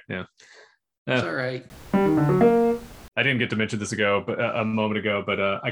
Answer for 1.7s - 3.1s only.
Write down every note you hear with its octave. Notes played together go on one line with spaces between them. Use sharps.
G3
D#3
D3
F#3
A#3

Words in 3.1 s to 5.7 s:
I didn't get to mention this ago, but uh, a moment ago, but uh, I